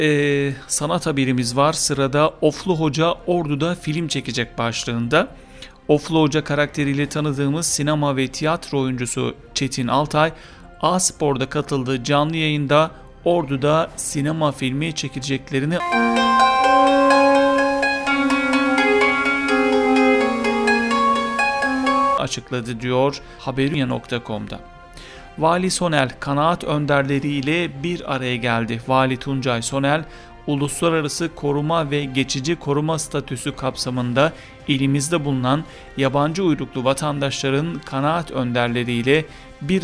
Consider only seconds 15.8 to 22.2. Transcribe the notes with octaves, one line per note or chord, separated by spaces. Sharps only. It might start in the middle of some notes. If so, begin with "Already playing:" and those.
Already playing: F4
A#3 G5
C5
G5
C#4 C5
C5
G#5
C5
G#5
G#5
C4 C#4
C#4
C#4
G#4
C#4
C#4
C4 G#4
G#4
C4
G#4
A#3 C#5
G#4
G#5
C#5
C#5
G#5
C4 G#5
C#5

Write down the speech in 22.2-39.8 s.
açıkladı diyor haberunya.com'da. Vali Sonel kanaat önderleriyle bir araya geldi. Vali Tuncay Sonel, uluslararası koruma ve geçici koruma statüsü kapsamında ilimizde bulunan yabancı uyruklu vatandaşların kanaat önderleriyle bir